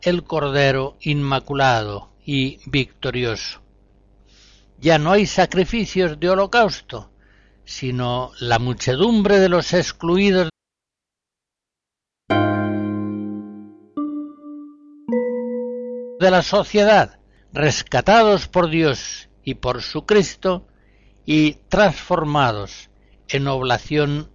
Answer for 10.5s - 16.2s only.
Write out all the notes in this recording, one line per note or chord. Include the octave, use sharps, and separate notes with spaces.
G#2 F4 G5
D4
A#3 B4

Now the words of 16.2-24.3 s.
de la sociedad, rescatados por Dios y por su Cristo y transformados en oblación